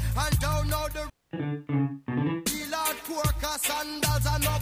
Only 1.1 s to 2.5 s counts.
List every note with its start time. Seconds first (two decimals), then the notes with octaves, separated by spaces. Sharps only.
1.33 E3
1.40 D3
1.69 D3
1.73 C#3
2.08 B2
2.17 D3
2.26 E3